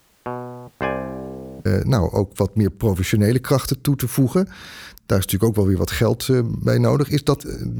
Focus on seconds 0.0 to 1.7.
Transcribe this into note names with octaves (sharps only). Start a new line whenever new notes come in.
B2
C2 C5 D5 G#5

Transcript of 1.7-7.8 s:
nou, ook wat meer professionele krachten toe te voegen. Daar is natuurlijk ook wel weer wat geld uh, bij nodig. Is dat, eh,